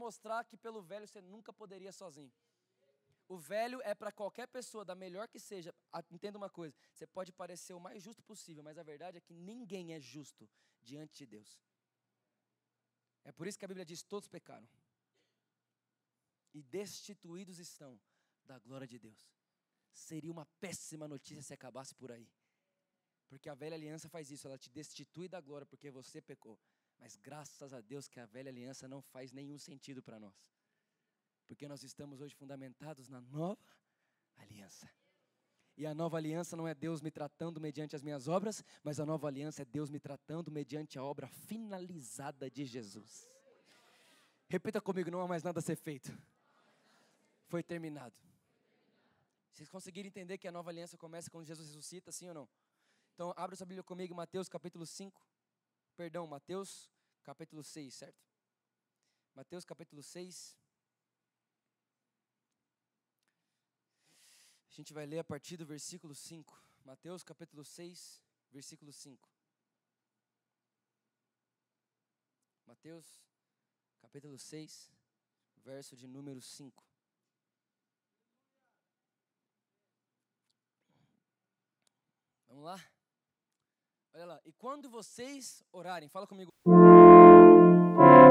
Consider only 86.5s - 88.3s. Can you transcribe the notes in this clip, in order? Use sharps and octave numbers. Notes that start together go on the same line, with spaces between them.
F3 A3 D#4 F4
D3 F#3 C4 E4 F4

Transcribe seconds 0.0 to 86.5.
mostrar que pelo velho você nunca poderia sozinho. O velho é para qualquer pessoa, da melhor que seja. Entenda uma coisa: você pode parecer o mais justo possível, mas a verdade é que ninguém é justo diante de Deus. É por isso que a Bíblia diz: todos pecaram e destituídos estão da glória de Deus. seria uma péssima notícia se acabasse por aí. Porque a velha aliança faz isso, ela te destitui da glória porque você pecou. Mas graças a Deus que a velha aliança não faz nenhum sentido para nós. Porque nós estamos hoje fundamentados na nova aliança. E a nova aliança não é Deus me tratando mediante as minhas obras, mas a nova aliança é Deus me tratando mediante a obra finalizada de Jesus. Repita comigo: não há mais nada a ser feito. Foi terminado. Vocês conseguiram entender que a nova aliança começa quando Jesus ressuscita, sim ou não? Então, abra sua Bíblia comigo, Mateus capítulo 5. Perdão, Mateus capítulo 6, certo? Mateus capítulo 6. A gente vai ler a partir do versículo 5. Mateus capítulo 6, versículo 5. Mateus capítulo 6, verso de número 5. Vamos lá? Olha lá. E quando vocês orarem, fala comigo